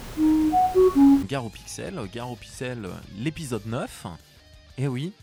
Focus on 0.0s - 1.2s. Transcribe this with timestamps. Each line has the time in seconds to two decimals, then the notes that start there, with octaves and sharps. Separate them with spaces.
0.17 D#4
0.52 F#5
0.74 F#4
0.95 C#4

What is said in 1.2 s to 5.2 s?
Gare au Pixel, Pixel, l'épisode 9. Et oui,